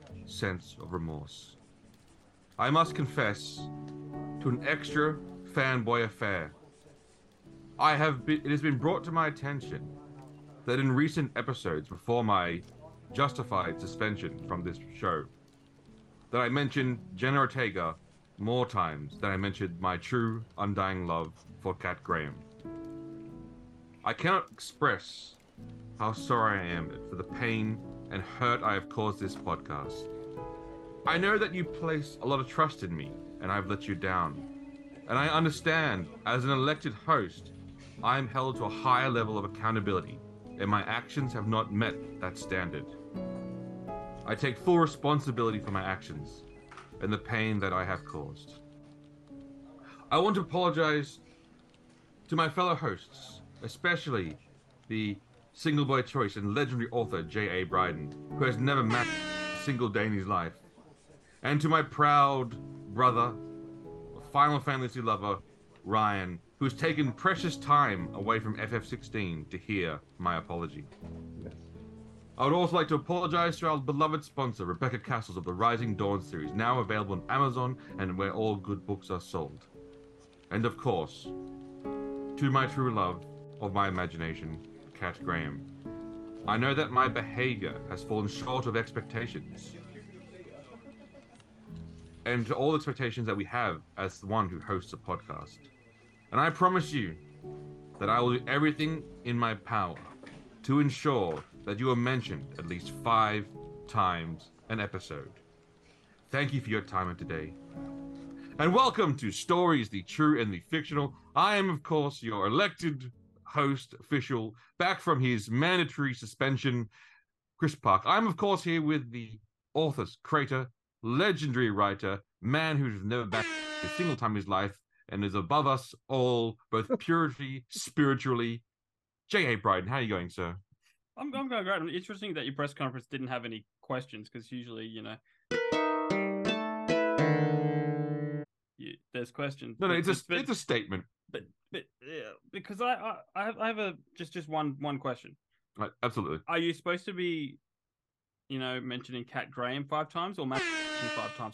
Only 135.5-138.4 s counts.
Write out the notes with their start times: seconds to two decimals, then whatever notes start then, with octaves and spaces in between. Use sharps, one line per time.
135.51 A#4 B4
135.72 D#4 E5 C#6
136.10 G3
136.45 A3 A4 A5
136.88 E4 B4 E5
137.18 D3 D#3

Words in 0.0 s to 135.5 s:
sense of remorse. I must confess to an extra fanboy affair. I have been, it has been brought to my attention that in recent episodes before my justified suspension from this show, that I mentioned Jenna Ortega more times than I mentioned my true, undying love for Kat Graham. I cannot express how sorry I am for the pain and hurt I have caused this podcast. I know that you place a lot of trust in me, and I've let you down. And I understand, as an elected host, I am held to a higher level of accountability, and my actions have not met that standard. I take full responsibility for my actions and the pain that I have caused. I want to apologize to my fellow hosts, especially the single boy choice and legendary author J.A. Bryden, who has never met a single day in his life, and to my proud brother, Final Fantasy lover, Ryan, who has taken precious time away from FF16 to hear my apology. I would also like to apologize to our beloved sponsor, Rebecca Cassells of the Rising Dawn series, now available on Amazon and where all good books are sold. And of course, to my true love of my imagination, Kat Graham. I know that my behavior has fallen short of expectations. And to all expectations that we have as the one who hosts a podcast. And I promise you that I will do everything in my power to ensure that you are mentioned at least five times an episode. Thank you for your time today. And welcome to Stories, the True and the Fictional. I am, of course, your elected host official back from his mandatory suspension, Chris Park. I'm, of course, here with the author's creator, legendary writer, man who's never back a single time in his life and is above us all, both purity, spiritually. J.A. Bryden, how are you going, sir? I'm, I'm going great. Interesting that your press conference didn't have any questions because usually, you know,